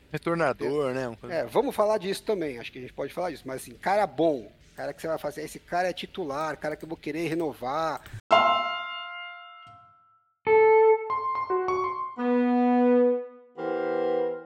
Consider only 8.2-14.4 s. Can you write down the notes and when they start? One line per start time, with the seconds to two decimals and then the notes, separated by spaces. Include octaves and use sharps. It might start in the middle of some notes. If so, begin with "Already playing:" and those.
8.31 F5 C6 E6
10.47 A4
11.10 C6
11.35 C6
11.50 F#4
11.68 C#6
11.84 C6
12.17 B3
13.57 E3 B3 G4 A#4 C5